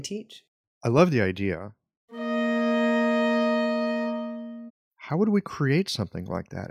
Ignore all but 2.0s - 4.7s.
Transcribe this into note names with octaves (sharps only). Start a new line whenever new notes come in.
A#3 D#5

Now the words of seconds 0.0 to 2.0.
teach. I love the idea.